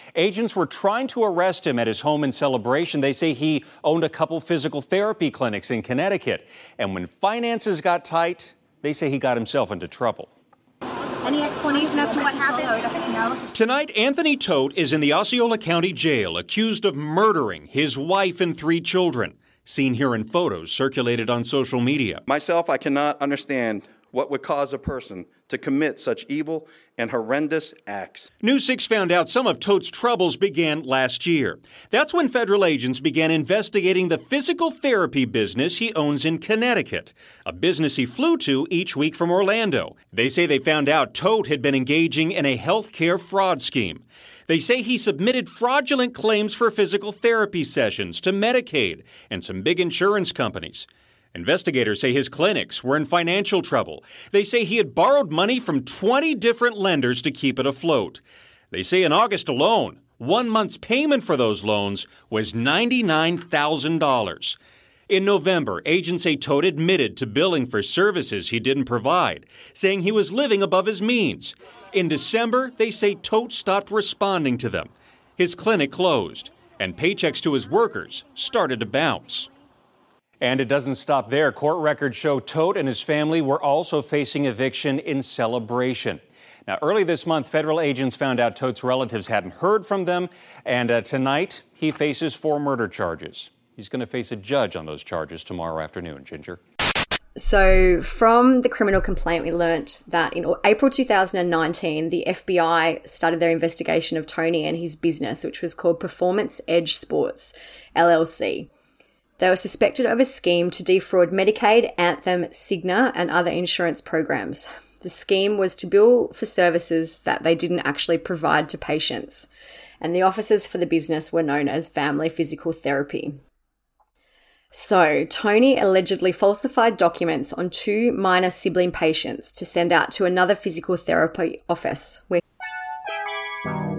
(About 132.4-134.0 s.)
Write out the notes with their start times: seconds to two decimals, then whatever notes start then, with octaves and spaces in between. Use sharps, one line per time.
132.60 F#5 A5
133.05 G#4 E5 G5 G#5
133.25 B5 D6 G#6 C#7
133.64 G2 B2 D#3